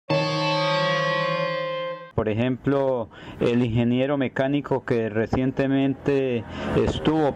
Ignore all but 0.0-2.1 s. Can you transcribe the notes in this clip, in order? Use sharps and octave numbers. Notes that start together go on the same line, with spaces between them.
D#3 C5 C#5 A5